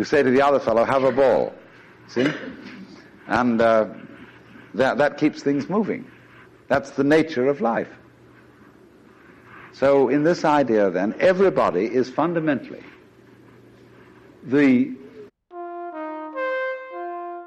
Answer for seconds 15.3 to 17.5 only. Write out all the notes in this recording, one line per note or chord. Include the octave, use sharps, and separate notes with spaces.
F4
D#4
C5
F4